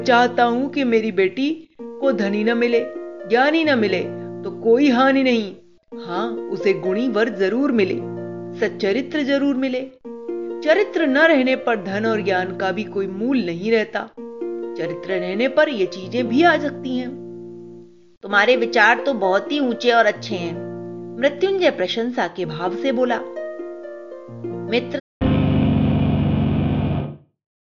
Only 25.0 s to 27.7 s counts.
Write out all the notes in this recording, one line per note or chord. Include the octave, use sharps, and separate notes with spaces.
F1 D2 G2 C4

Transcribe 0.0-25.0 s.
चाहता हूँ कि मेरी बेटी को धनी न मिले। ज्ञानी न मिले तो कोई हानि नहीं। हाँ उसे गुणी वर ज़रूर मिले, सच्चरित्र ज़रूर मिले। चरित्र न रहने पर धन और ज्ञान का भी कोई मूल नहीं रहता। चरित्र रहने पर ये चीज़ें भी आ सकती हैं। तुम्हारे विचार तो बहुत ही ऊँचे और अच्छे हैं, मृत्युंजय प्रशंसा के भाव से बोला। मित्र,